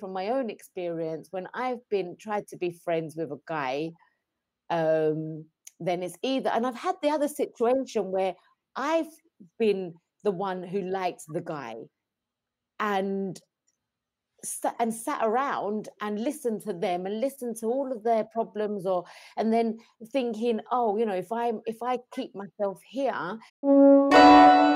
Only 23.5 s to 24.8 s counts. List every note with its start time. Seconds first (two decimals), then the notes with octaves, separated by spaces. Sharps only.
23.64 C#4
24.11 D4 F#4 B4 E5